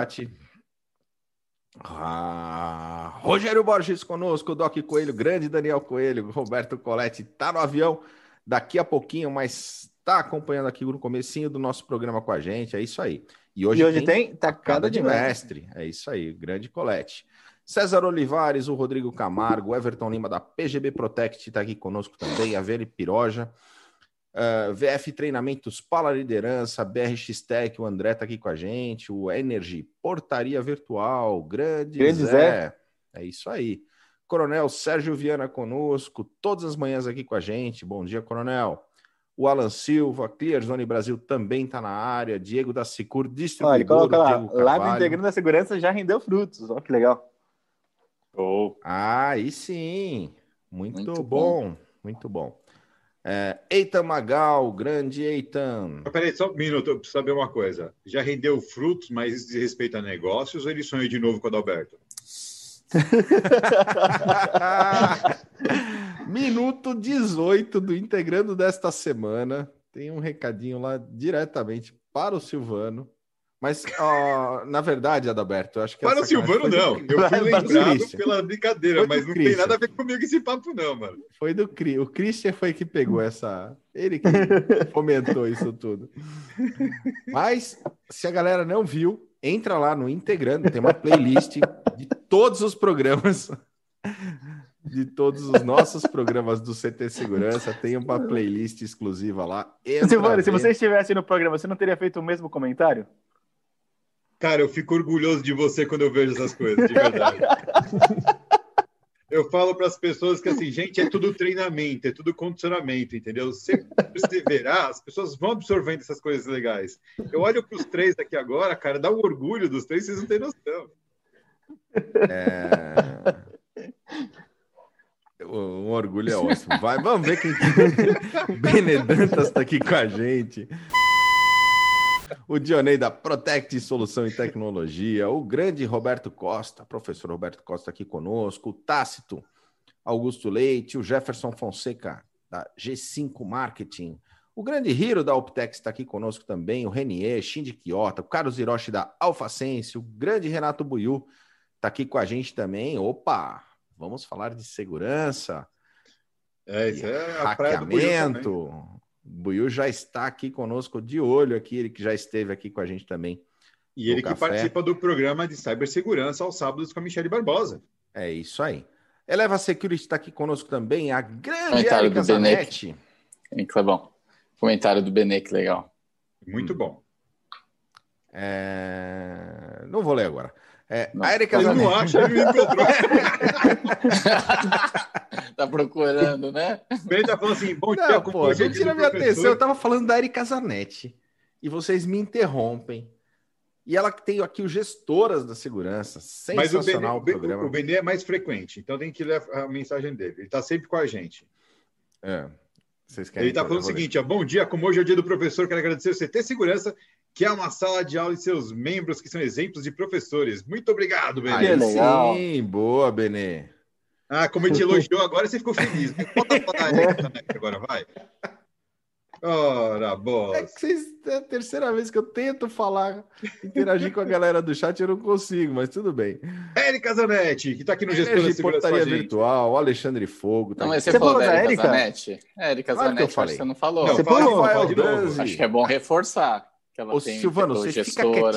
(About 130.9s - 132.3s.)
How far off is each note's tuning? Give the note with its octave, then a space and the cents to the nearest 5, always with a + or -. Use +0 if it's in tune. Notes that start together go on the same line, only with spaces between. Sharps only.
B5 +30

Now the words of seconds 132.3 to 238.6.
O Dionei da Protect Solução e Tecnologia. O grande Roberto Costa, professor Roberto Costa aqui conosco. O Tácito, Augusto Leite. O Jefferson Fonseca da G5 Marketing. O grande Hiro da Optex está aqui conosco também. O Renier, Shinji Kiota. O Carlos Hiroshi da AlphaSense. O grande Renato Buiu está aqui com a gente também. Opa! Vamos falar de segurança. É, isso é a hackeamento. O Buiu já está aqui conosco de olho aqui, ele que já esteve aqui com a gente também. E ele do que café. participa do programa de cibersegurança aos sábados com a Michele Barbosa. É isso aí. Eleva Security está aqui conosco também, a grande Comentário Erika do. Zanetti. Hein, Clebão? Comentário do que legal. Muito Hum. bom. É, Não vou ler agora. É, Não. a Erika Ele Zanetti. não acha, ele me encontrou. tá procurando, né? Ele tá falando assim, bom dia, pô, hoje não dia tira minha professor. atenção. Eu tava falando da Erika Zanetti e vocês me interrompem. E ela que tem aqui o Gestoras da Segurança. Mas o Benê, Sensacional o programa. o Benê é mais frequente, então tem que ler a mensagem dele. Ele está sempre com a gente. É. Vocês querem Ele está falando o seguinte: ó, bom dia, como hoje é o dia do professor, quero agradecer o CT Segurança, que é uma sala de aula e seus membros que são exemplos de professores. Muito obrigado, Benê. Aí sim, boa, Benê. Ah, como ele te elogiou agora, você ficou feliz. né? Bota dar aí, agora, vai. Ora, É que vocês, é a terceira vez que eu tento falar, interagir com a galera do chat, eu não consigo, mas tudo bem. Érica Zanetti, que está aqui no Gestor da a Portaria. Virtual, o Alexandre Fogo. Tá Não, mas você, Você falou falou da Érica? Zanetti? Érica Claro que eu Zanetti, falei. você não falou. Não, Você falou, Rafael de. Acho que é bom reforçar. Que ela Ô, tem Silvano, você fica gestoras.